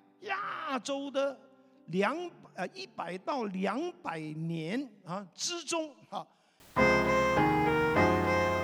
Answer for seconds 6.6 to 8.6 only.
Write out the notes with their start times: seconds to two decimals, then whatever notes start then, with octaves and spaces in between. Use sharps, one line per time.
6.76 C#2 C3 F3 G#3 C5
7.07 C5
7.36 F1 D#2 D#3 G#4
7.66 A#4
7.96 F#2 F3 G#3 D#4 F#4 C5
8.26 C5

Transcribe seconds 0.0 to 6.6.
亚洲的两呃一百到两百年啊之中啊，